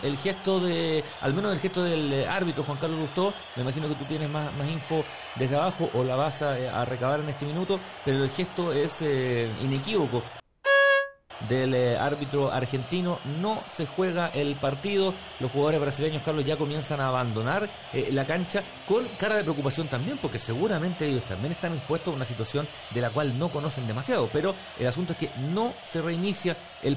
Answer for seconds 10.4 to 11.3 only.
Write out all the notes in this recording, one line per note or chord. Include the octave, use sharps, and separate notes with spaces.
C#5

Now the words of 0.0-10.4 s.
El gesto de, al menos el gesto del eh, árbitro Juan Carlos Lustó, me imagino que tú tienes más, más info desde abajo o la vas a, a recabar en este minuto, pero el gesto es eh, inequívoco